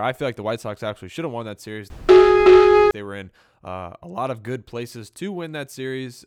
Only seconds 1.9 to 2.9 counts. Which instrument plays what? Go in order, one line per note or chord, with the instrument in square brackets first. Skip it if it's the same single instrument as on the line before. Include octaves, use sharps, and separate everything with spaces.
[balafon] F#4 [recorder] G#4
[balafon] F#4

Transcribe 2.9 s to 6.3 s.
They were in uh, a lot of good places to win that series.